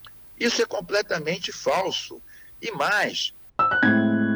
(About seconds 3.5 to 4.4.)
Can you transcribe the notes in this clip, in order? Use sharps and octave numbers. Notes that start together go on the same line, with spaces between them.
E6
F#6
A2 G#3 C4 E4 G#6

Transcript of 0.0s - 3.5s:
isso é completamente falso. E mais,